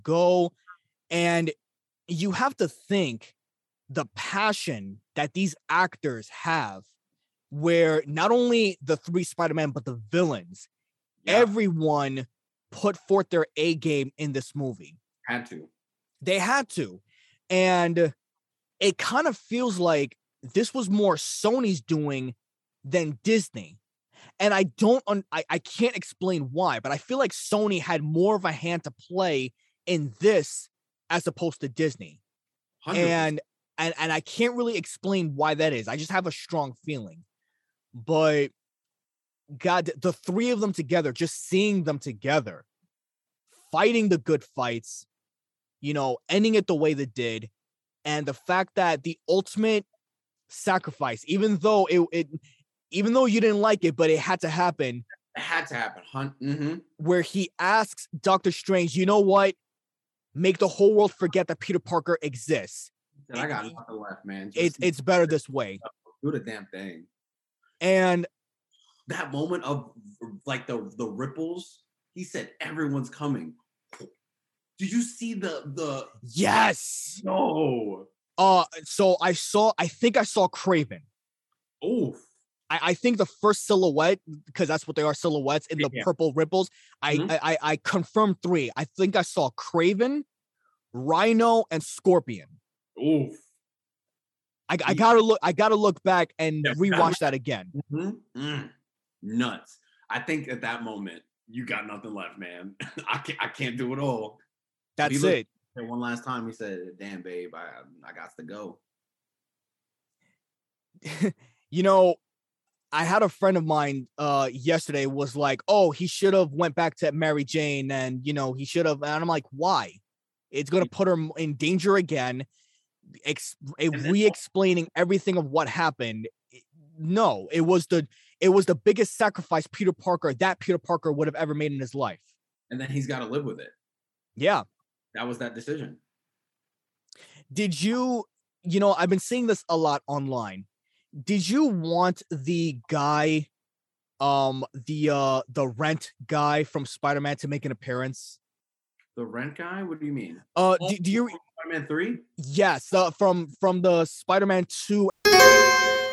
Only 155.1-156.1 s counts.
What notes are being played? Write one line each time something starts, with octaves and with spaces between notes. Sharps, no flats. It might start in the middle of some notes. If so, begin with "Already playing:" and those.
G#4
F#4
C5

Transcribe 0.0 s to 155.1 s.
go. And you have to think the passion that these actors have, where not only the three Spider Man, but the villains, Yeah, everyone put forth their A game in this movie. had to. They had to. And it kind of feels like this was more Sony's doing than Disney. And I don't un- I, I can't explain why, but I feel like Sony had more of a hand to play in this as opposed to Disney. 100%. And and and I can't really explain why that is. I just have a strong feeling. But God, the three of them together, just seeing them together, fighting the good fights, you know, ending it the way they did, and the fact that the ultimate sacrifice, even though it, it even though you didn't like it, but it had to happen, it had to happen. Hun- hmm where he asks Doctor Strange, you know what? Make the whole world forget that Peter Parker exists. I got nothing left, man. It's Just it's better this way. do the damn thing. And that moment of like the the ripples he said everyone's coming Did you see the the Yes. no? Uh so I saw I think I saw Kraven. Oof. I, I think the first silhouette, because that's what they are silhouettes in the Yeah. purple ripples. I, Mhm. I I I confirmed three. I think I saw Kraven, Rhino, and Scorpion. Oof. I, I gotta look. I gotta look back and rewatch that again. Mhm. Mm. Nuts. I think at that moment you got nothing left, man. I can't. I can't do it all. That's looked- it. And one last time, he said, "Damn, babe, I I got to go." you know, I had a friend of mine uh yesterday was like, "Oh, he should have went back to Mary Jane, and you know, he should have." And I'm like, "Why? It's gonna put her in danger again." Ex- re-explaining everything of what happened. No, it was the it was the biggest sacrifice Peter Parker that Peter Parker would have ever made in his life. And then he's got to live with it. Yeah. That was that decision. Did you, you know, I've been seeing this a lot online. Did you want the guy, um, the uh the rent guy from Spider-Man to make an appearance? The rent guy. What do you mean? Uh do, do you Spider-Man three? yes, uh, from from the Spider-Man 2